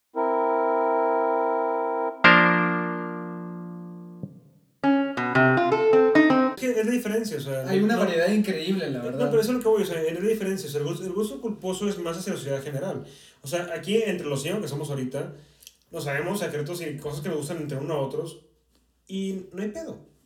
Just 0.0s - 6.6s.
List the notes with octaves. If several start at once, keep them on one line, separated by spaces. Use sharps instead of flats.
C4 E4 A#4
F3 A#3 D4 A#4 C5
C#4
B2
C3
F4
A4
C4
D#4
C4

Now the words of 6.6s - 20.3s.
que es la diferencia, o sea... hay una no- variedad increíble, la verdad. No, pero eso es lo que voy, o sea, es la diferencia, o sea, el gusto, el gusto culposo es más hacia la sociedad general. O sea, aquí entre los cinco que somos ahorita, nos sabemos secretos y cosas que nos gustan entre uno a otros y no hay pedo.